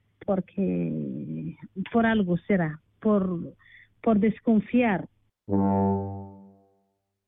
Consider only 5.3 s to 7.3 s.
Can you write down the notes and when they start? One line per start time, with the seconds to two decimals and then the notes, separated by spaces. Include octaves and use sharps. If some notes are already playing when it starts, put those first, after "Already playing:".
5.50 G2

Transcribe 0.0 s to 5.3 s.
porque por algo será, por, por desconfiar